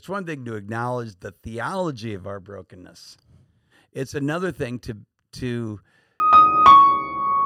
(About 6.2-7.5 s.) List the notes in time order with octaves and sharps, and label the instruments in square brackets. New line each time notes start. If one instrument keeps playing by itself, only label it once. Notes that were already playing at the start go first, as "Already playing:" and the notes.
Already playing: [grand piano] D#6
D#6
C#6